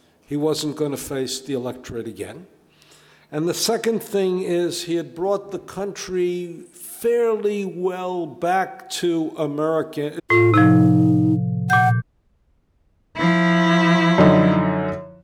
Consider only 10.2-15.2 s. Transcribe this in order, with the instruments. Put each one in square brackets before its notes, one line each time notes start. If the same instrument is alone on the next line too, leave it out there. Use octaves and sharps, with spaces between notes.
[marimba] A2 [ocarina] F4
[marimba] C3 F3 [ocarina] D#4
[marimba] A#2 G6 [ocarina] F#5
[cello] F3 E4
[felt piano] F#2 D3 D#4